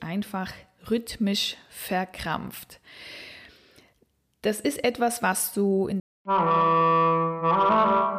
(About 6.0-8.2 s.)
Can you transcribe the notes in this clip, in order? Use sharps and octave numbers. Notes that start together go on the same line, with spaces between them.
G3
E3
E3
G3
A3
G3